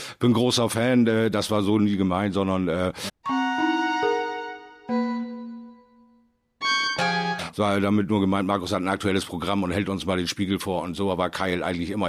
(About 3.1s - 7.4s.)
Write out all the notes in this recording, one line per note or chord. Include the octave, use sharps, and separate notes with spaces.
C4 F#5 A#5 C#6
D#4 E4
G#4 A#4
A#3 B4
C#6 G6
F3 G4 G#4 G#5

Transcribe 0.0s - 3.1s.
bin großer Fan. Das war so nie gemeint, sondern äh, ja.